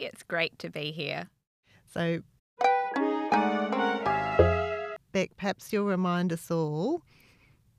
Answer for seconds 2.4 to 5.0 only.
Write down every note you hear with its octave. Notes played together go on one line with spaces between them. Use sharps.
B4 F#5 G5
C#4 D#4 G#4
G#3 A3 D#4 D5 F#5 G#5 D#7
C4 C#4 A#4 F#5
G#1 G4 E5 F5 G#5
F2 G#4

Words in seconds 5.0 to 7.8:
Bek, perhaps you'll remind us all